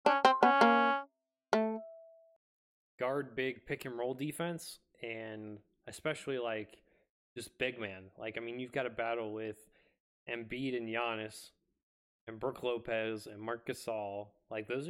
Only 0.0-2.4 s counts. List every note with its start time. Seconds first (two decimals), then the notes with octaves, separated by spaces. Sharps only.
0.06 C#4 D4
0.25 C4
0.42 B3 C#4
0.61 A#3
1.53 A3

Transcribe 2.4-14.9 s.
guard big pick and roll defense and especially like just big man. Like, I mean, you've got a battle with Embiid and Giannis and Brook Lopez and Mark Gasol. Like, those